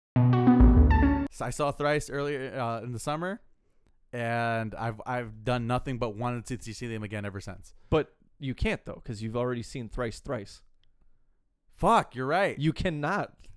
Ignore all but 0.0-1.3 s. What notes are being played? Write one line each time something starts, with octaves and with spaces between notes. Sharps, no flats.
B2
F#4
B3
A1
D2
A5
C#4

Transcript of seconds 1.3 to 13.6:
So I saw Thrice earlier uh, in the summer, and I've I've done nothing but wanted to see them again ever since. But you can't though, because you've already seen thrice thrice. Fuck, you're right. You cannot.